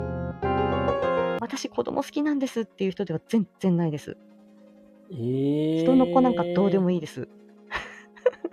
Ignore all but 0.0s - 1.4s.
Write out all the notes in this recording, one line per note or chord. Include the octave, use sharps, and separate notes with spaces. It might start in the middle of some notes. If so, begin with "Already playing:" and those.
Already playing: E2 C3 F3 G#4
E2 C3 G3 C4 F4 G4
G#4
C#5
C#5
F3 C4 F4 G#4 C5
A#4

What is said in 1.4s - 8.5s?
私子供好きなんですっていう人では全然ないですええ人の子なんかどうでも。いいです